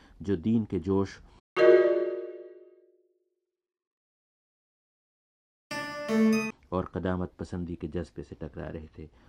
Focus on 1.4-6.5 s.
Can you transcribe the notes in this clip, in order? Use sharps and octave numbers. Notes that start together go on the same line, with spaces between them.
F4 F#4 G#4 A#4 D5 D#5
D4
A3
D#6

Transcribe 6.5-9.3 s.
और कदामत पसंदी के जज्बे से टकरा रहे थे।